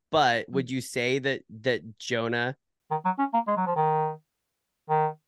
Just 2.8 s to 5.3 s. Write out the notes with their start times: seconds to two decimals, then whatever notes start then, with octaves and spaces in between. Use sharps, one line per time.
2.91 D#3
3.05 F#3
3.19 C#4
3.34 A#3
3.47 G#3
3.57 F#3
3.66 F3
3.76 D#3
4.90 D#3